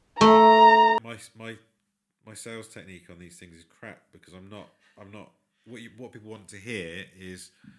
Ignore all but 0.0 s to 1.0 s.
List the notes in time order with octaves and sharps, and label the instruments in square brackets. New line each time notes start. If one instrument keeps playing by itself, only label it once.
[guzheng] A3 [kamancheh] A#5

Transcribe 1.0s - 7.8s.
my my my sales technique on these things is crap because I'm not I'm not what you what people want to hear is